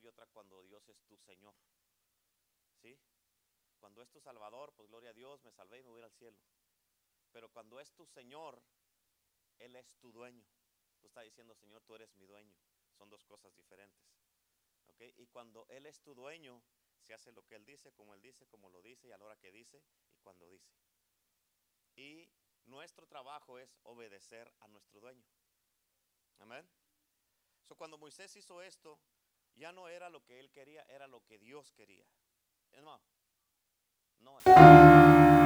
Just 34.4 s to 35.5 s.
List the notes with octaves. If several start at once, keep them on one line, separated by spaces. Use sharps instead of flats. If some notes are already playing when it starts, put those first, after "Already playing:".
F#4
D#2 D3 F4